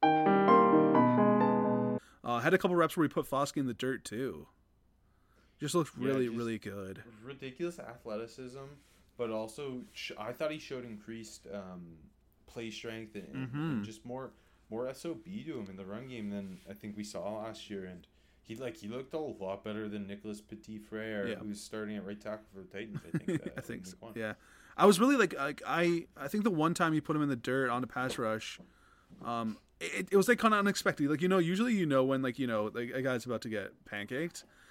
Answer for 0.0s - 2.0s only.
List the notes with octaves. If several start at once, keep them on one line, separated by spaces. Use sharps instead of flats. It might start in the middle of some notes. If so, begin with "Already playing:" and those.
D#3 G5
G3
A#3 C6
D#3
B2 B5
G#3
B3 A5
B2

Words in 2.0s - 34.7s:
Uh, had a couple reps where he put Foskey in the dirt too. Just looked Yeah, really just- really good. ridiculous athleticism, but also I thought he showed increased um, play strength and, and- Mm-hmm. and just more more sob to him in the run game than I think we saw last year. And he like he looked a lot better than Nicholas Petit Frere, Yeah. who's starting at right tackle for the Titans. I think. Uh, I think so. one. Yeah, I was really like, like I I think the one time you put him in the dirt on a pass rush, um, it, it was like kind of unexpected. Like you know, usually you know when like you know like a guy's about to get pancaked,